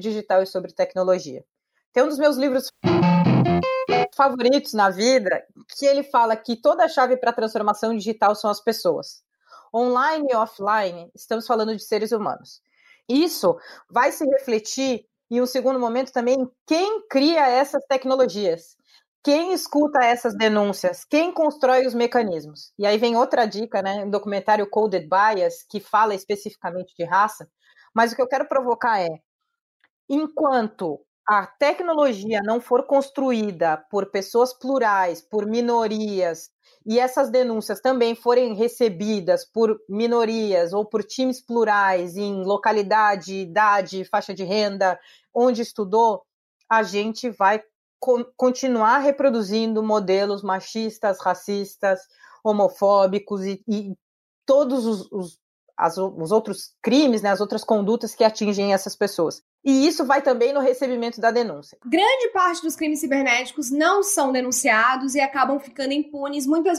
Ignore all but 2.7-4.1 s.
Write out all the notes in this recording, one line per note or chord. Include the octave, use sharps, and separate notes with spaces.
F#2 A#2 F3 E4 F4
F3 C#5 A5
C3 F3 G3 A#3 D#4
F2 B2 F4
C5
G4 G#4 B4 F#5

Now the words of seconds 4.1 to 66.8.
favoritos na vida que ele fala que toda a chave para a transformação digital são as pessoas. Online e offline, estamos falando de seres humanos. Isso vai se refletir e um segundo momento também, quem cria essas tecnologias? Quem escuta essas denúncias? Quem constrói os mecanismos? E aí vem outra dica, né? Um documentário Coded Bias, que fala especificamente de raça, mas o que eu quero provocar é: enquanto a tecnologia não for construída por pessoas plurais, por minorias, e essas denúncias também forem recebidas por minorias ou por times plurais em localidade, idade, faixa de renda, onde estudou, a gente vai co continuar reproduzindo modelos machistas, racistas, homofóbicos e, e todos os, os, as, os outros crimes, né, as outras condutas que atingem essas pessoas. E isso vai também no recebimento da denúncia. Grande parte dos crimes cibernéticos não são denunciados e acabam ficando impunes, muitas